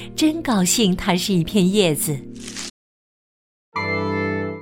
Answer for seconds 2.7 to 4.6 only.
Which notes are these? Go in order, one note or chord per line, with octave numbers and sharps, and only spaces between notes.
G2 E3 A4 B5 D6 C7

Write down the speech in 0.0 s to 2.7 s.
真高兴，它是一片叶子。